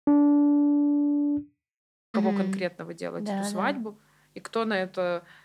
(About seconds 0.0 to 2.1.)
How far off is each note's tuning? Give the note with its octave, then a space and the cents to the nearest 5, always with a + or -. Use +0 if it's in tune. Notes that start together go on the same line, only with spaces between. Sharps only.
D4 -20